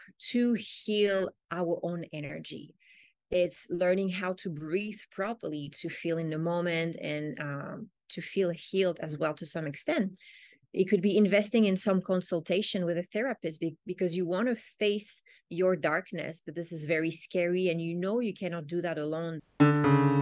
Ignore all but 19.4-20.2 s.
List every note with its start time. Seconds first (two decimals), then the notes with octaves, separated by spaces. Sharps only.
19.60 D3
19.84 C#3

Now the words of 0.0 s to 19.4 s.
to heal our own energy it's learning how to breathe properly to feel in the moment and um, to feel healed as well to some extent. It could be investing in some consultation with a therapist because you want to face your darkness but this is very scary and you know you cannot do that alone